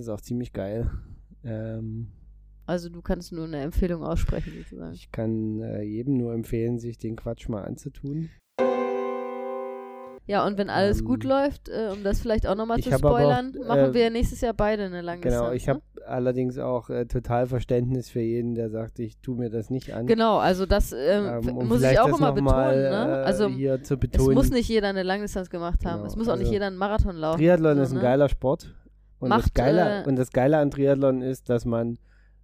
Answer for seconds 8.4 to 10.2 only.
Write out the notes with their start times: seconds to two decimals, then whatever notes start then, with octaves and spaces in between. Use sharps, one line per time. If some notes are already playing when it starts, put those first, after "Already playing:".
8.59 B3 G4 C5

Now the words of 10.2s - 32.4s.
Ja, und wenn alles Ähm, gut läuft, äh, um das vielleicht auch nochmal zu aber auch, spoilern, machen äh, wir nächstes Jahr beide eine Langdistanz. Genau, ich ne? habe allerdings auch äh, total Verständnis für jeden, der sagt, ich tue mir das nicht an. Genau, also das ähm, Ähm, um muss ich auch das immer betonen. mal, ne? äh, Also hier zu es betonen. muss nicht jeder eine Langdistanz gemacht haben. Genau, es muss auch nicht also jeder einen Marathon laufen. Triathlon so, ist ein ne? geiler Sport. Und, das Macht, Geile, äh, und das Geile an Triathlon ist, dass man